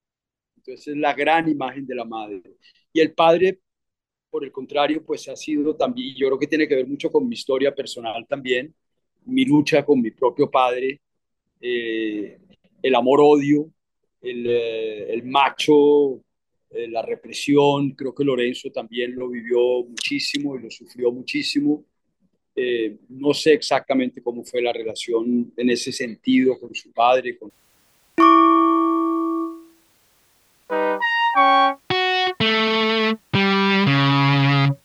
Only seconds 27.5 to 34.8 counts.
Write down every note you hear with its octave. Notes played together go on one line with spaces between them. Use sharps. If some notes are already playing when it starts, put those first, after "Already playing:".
E4 C#6 D6
G3 D#4 B4
A#5
C#4 C#5 G5 C#6
F#4
A3
G3
C#3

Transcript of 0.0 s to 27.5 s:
Entonces es la gran imagen de la madre. Y el padre, por el contrario, pues ha sido también, yo creo que tiene que ver mucho con mi historia personal también, mi lucha con mi propio padre, eh, el amor-odio, el, eh, el, macho, eh, la represión. Creo que Lorenzo también lo vivió muchísimo y lo sufrió muchísimo. Eh, no sé exactamente cómo fue la relación en ese sentido con su padre con